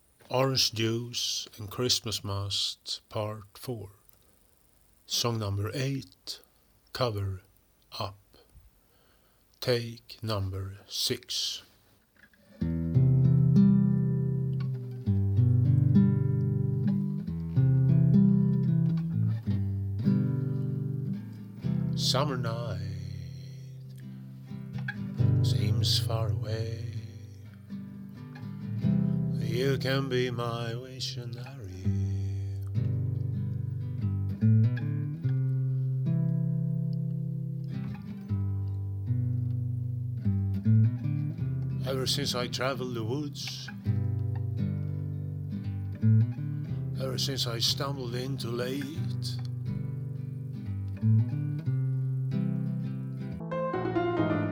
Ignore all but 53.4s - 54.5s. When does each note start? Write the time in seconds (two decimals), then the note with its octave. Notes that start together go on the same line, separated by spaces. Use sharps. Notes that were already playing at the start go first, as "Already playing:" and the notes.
Already playing: E3 A3
53.51 C5
53.73 A#1 F#4
53.85 F#4
53.95 F4
54.17 G#2 E3 A3 D#4
54.30 D4